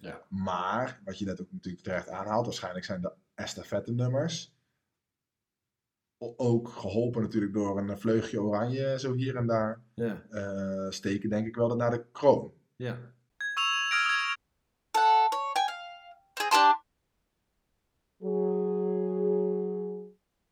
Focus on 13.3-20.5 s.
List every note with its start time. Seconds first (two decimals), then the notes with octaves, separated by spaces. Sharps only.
13.41 G#6
13.57 C#6 E6 E7 F7
13.91 D#6 F6 G#6 A#6 D7
14.06 D#6 G#6
14.95 A4 F#5
15.32 C#5
15.56 G5 G#5
15.68 F5
16.37 C4 G#4
16.51 D4 G4 A5 C6
18.23 F#3 G#4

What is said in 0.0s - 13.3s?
Ja. Maar, wat je net ook natuurlijk terecht aanhaalt, waarschijnlijk zijn de estafette nummers ook geholpen natuurlijk door een vleugje oranje zo hier en daar. Ja, eh, steken denk ik wel naar de kroon ja,